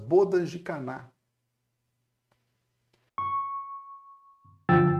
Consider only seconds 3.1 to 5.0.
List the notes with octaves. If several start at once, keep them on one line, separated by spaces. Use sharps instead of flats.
C#6
D3 F3 G5 E6 A6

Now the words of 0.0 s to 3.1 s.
bodas de Caná.